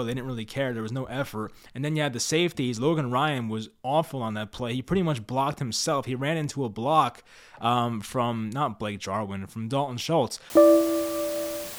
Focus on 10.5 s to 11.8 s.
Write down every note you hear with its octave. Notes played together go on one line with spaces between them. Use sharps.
E4 D5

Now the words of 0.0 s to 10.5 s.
They didn't really care. There was no effort. And then you had the safeties. Logan Ryan was awful on that play. He pretty much blocked himself. He ran into a block um, from not Blake Jarwin, from Dalton Schultz.